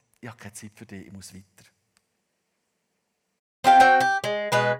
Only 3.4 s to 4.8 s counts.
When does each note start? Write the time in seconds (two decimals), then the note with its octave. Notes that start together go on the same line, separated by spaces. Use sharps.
3.64 C4 F4 G4 F5
3.80 C4 F#4 G5
4.00 G4
4.24 G#3
4.52 B2 G#3 B4